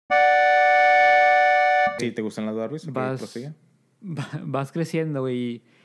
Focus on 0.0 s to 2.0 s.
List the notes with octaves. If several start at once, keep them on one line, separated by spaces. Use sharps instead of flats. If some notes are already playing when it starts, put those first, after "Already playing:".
D5 F#5